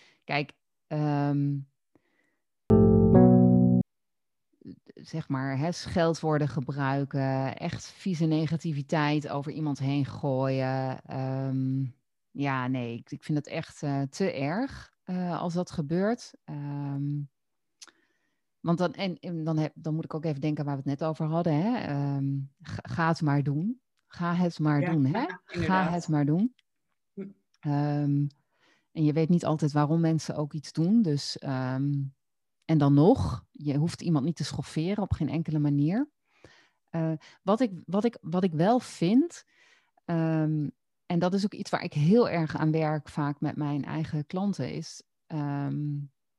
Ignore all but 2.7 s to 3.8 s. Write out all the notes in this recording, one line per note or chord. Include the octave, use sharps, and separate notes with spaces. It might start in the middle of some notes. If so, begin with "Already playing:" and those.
Already playing: A#1 G#2 F3 A3 G4 A4
B2 F#3 B3